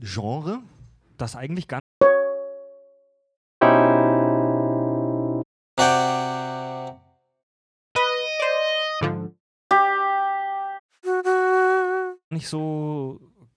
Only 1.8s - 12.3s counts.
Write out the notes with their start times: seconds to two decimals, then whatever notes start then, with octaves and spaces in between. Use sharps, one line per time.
2.01 C#5
3.61 B2 C#4 D#4 E4 G4 C5
5.78 C3 F#4 D5 G5
7.96 B4 D#5
8.40 C5 D5
9.01 G#2 D3 F3
9.71 G4
11.05 F#4
11.24 F#4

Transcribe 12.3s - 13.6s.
nicht so,